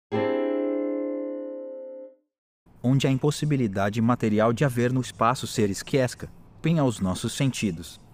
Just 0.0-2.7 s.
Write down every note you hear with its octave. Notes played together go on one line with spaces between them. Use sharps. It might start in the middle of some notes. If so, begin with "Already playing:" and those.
C4 D4 E4 G4 G#4